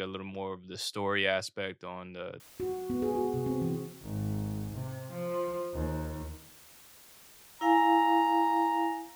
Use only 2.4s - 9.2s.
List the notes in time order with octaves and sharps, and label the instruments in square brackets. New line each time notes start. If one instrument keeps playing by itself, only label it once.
[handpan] F#4
B3
G#4
F#4
C3
C4
E3
[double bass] G#1
C3
F3
D#2
[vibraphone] E4 F5 G#5 [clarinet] A#5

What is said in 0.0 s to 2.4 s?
little more of the story aspect on the